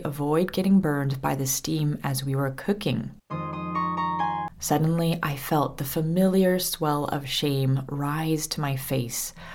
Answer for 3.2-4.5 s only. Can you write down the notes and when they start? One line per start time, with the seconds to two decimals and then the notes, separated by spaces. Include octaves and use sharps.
3.30 F2 D#3 G#3 C6 D#6
3.53 C6 D#6
3.75 A#5 C#6
3.97 A#5 C#6
4.19 G#5 C6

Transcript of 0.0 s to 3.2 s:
avoid getting burned by the steam as we were cooking.